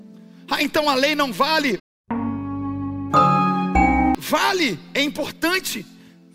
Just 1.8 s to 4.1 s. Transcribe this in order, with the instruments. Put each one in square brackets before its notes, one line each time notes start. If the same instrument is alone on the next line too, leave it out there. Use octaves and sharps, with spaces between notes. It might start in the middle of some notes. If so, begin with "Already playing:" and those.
[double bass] G1 C#4 [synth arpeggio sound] A#3
[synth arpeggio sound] D3 C5 E6 [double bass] F#3 C#4 [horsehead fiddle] G#5 [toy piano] D#6
[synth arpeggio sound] C2 [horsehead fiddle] C4 D#4 [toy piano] D4 G5